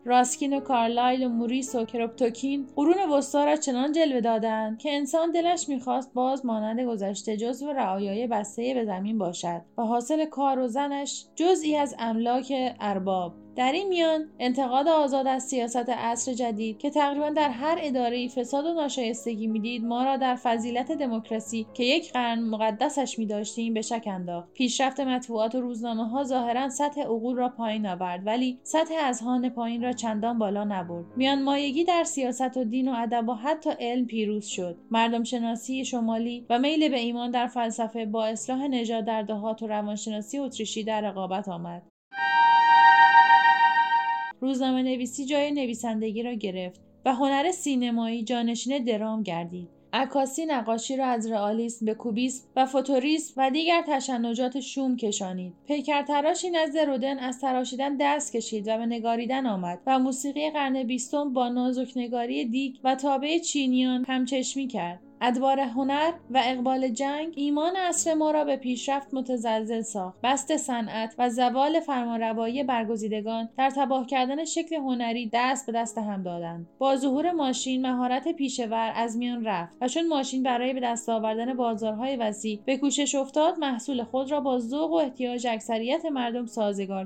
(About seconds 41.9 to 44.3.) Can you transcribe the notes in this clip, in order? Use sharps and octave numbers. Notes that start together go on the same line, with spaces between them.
G5 A#5